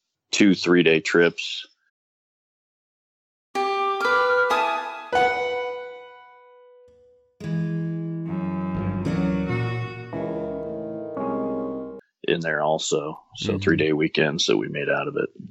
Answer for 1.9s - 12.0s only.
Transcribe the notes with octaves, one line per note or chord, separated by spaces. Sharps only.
G4 D6
B4 D6 F6
E4 G#5 A5 D#6
B4 F#5
E3 G#3
F#2
G1 G2 F3
D1 E3 F#3 C#4 A#4 D5 F#5
A#2 F#4
C#2 D#3 E3
A2
C2 G#3 C#4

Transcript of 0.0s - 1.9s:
two three day trips